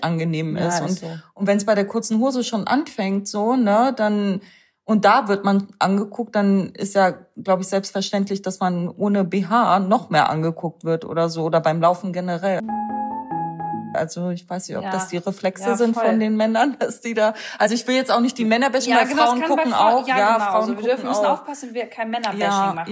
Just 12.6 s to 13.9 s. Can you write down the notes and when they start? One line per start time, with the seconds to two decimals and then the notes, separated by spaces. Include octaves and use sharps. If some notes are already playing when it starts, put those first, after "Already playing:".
Already playing: A3
12.69 G#5
12.89 C4 G#5
13.11 A5
13.31 E3 G#5
13.60 G#5
13.73 A2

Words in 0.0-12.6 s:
angenehm Ja, ist. ist Und, so. und wenn es bei der kurzen Hose schon anfängt, so, ne, dann und da wird man angeguckt, dann ist ja, glaube ich, selbstverständlich, dass man ohne BH noch mehr angeguckt wird oder so oder beim Laufen generell.